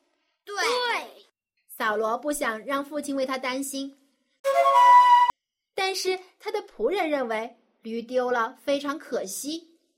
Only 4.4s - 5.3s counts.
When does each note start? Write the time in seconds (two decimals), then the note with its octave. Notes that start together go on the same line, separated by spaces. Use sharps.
4.45 C#5
4.54 F5
4.64 C#6
4.73 B5